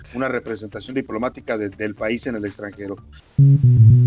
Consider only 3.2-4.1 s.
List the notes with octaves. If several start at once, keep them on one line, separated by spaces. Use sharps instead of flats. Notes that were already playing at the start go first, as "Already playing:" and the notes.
C#3
B2
A2
B2